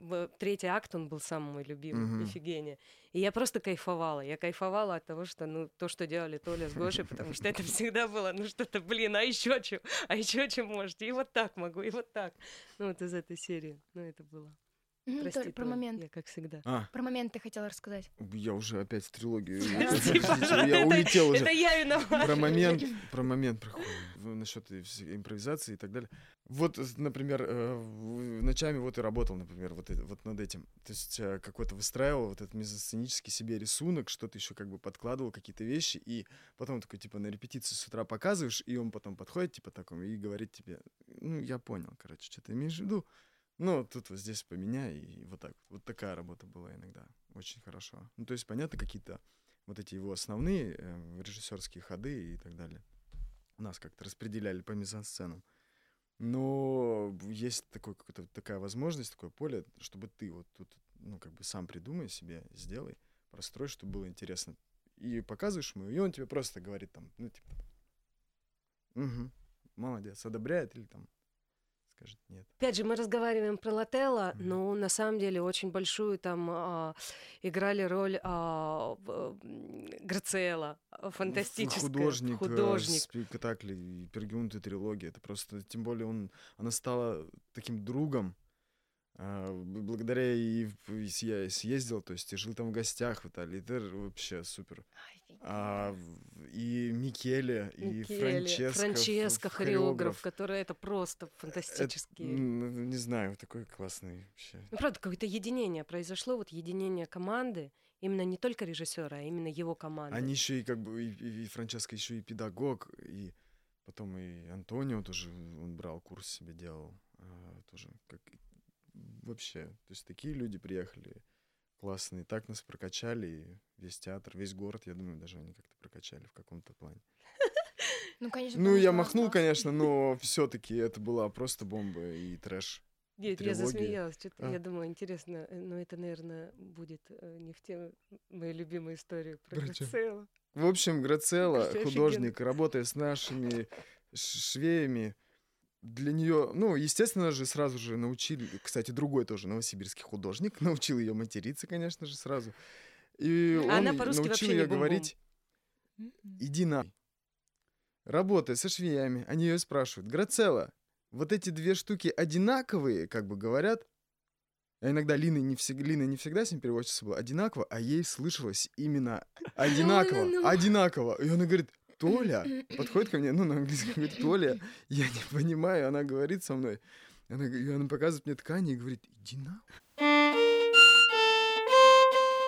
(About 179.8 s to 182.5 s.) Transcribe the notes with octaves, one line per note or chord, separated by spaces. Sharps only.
D4
A#4
F6
A4
C5
C5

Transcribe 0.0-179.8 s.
в- третий акт, он был самый мой любимый, Мгм. Ифигения. И я просто кайфовала. Я кайфовала от того, что, ну, то, что делали Толя с Гошей, потому что это всегда было, ну, что-то, блин, а еще что? А еще что можете? И вот так могу, и вот так. Ну, вот из этой серии. Ну, это было. Мгм, Прости, Толь, про Толь, момент. Я как всегда. А, Про момент ты хотела рассказать. я уже опять в трилогию. Простите, Я это- улетел уже. Это я виновата. Про момент, про момент проходим, насчет импровизации и так далее. Вот, например, э, ночами вот и работал, например, вот, вот над этим. То есть э, какой-то выстраивал вот этот мезосценический себе рисунок, что-то еще как бы подкладывал, какие-то вещи, и потом такой, типа, на репетиции с утра показываешь, и он потом подходит, типа, такой, и говорит тебе, ну, я понял, короче, что ты имеешь в виду. Ну, тут вот здесь поменяй, и вот так. Вот такая работа была иногда. Очень хорошо. Ну, то есть, понятно, какие-то вот эти его основные э, режиссерские ходы и так далее. Нас как-то распределяли по мизансценам. Но есть такой, такая возможность, такое поле, чтобы ты вот тут, ну, как бы сам придумай себе, сделай, прострой, чтобы было интересно. И показываешь ему, и он тебе просто говорит там, ну, типа, угу, молодец, одобряет или там скажет нет. Опять же, мы разговариваем про Лателла, Мгм. но на самом деле очень большую там а, играли роль а, Грациэла, а, фантастическая. Художник, э, Художник. спектаклей, Пергюнт и трилогия. Это просто, тем более, он, она стала таким другом. А, благодаря и, я съездил, то есть и жил там в гостях в Италии. Это вообще супер. А, и Микеле, и Франческо. Франческо, хореограф, который это просто Это, фантастический. м, не знаю, такой классный вообще. Ну, правда, какое-то единение произошло, вот единение команды, именно не только режиссера, а именно его команды. Они еще и как бы, и, и- и Франческо еще и педагог, и потом и Антонио тоже, он брал курс себе делал, а, тоже как вообще, то есть такие люди приехали классные, так нас прокачали, и весь театр, весь город, я думаю, даже они как-то прокачали в каком-то плане. Ну, конечно. Ну, я махнул, конечно, но все-таки это была просто бомба и трэш. Нет, я трилогии. засмеялась, что-то А. я думаю, интересно, э, но это, наверное, будет э, не в тему моей любимой истории про чё? Грациэлла. В общем, Грацелла, Вообще художник, работая с нашими ш- швеями, для нее, ну, естественно же, сразу же научили, кстати, другой тоже новосибирский художник, научил ее материться, конечно же, сразу. И А он она по-русски научил ее говорить, иди на. Работая со швеями, они ее спрашивают, Грацелла, вот эти две штуки одинаковые, как бы говорят, а иногда Лина не, всег- Лина не всегда с ним переводчица была одинаково, а ей слышалось именно одинаково, Ну-ну-ну. одинаково. И она говорит, Толя, подходит ко мне, ну, на английском говорит, Толя, я не понимаю, она говорит со мной. Она, она показывает мне ткани и говорит, иди на.